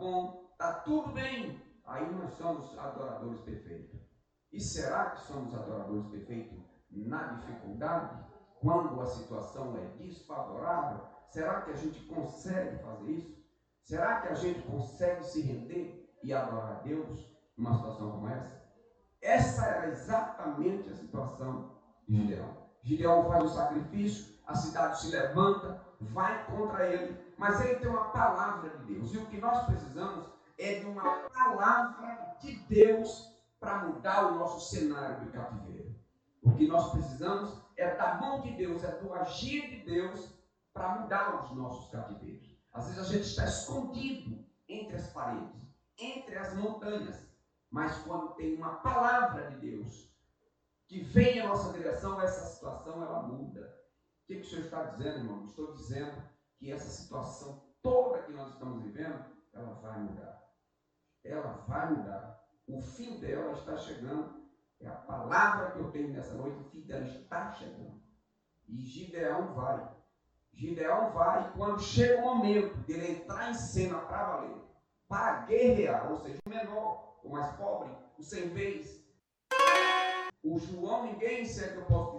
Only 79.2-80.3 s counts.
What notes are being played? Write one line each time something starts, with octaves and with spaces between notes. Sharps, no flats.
C5
C#5
F4
F#4